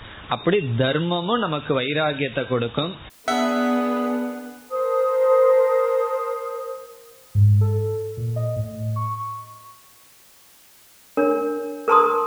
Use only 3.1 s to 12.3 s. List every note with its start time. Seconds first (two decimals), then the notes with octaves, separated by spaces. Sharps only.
3.28 B3 D4 G#4 E5 F#5
4.69 A#4 C5 A5 D#6
7.35 G#2
7.61 A4
8.17 A#2
8.36 D#5
8.56 A2
8.96 C#6
11.17 D4 A#4 C#5
11.88 A#4 B4 A5 A#5 C6 D#6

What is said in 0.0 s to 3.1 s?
அப்படி தர்மமும் நமக்கு வைராகியத்தை கொடுக்கும்.